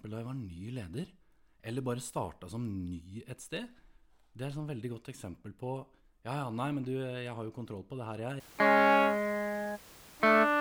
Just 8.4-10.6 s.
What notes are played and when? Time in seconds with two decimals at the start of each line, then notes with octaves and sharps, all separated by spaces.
8.60 G#3 C#4
10.23 A3 D4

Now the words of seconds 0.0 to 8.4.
da jeg var ny leder, eller bare starta som ny et sted. Det er et sånn veldig godt eksempel på Ja, ja, nei, men du, jeg har jo kontroll på det her, jeg.